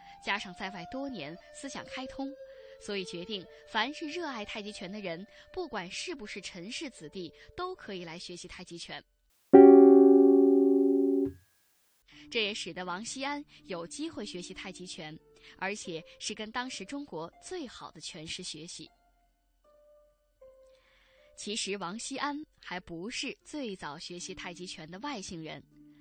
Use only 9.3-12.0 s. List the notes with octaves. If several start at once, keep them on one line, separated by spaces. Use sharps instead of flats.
C#4 F#4 G4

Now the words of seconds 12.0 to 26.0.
这也使得王锡安有机会学习太极拳，而且是跟当时中国最好的拳师学习。其实，王锡安还不是最早学习太极拳的外姓人。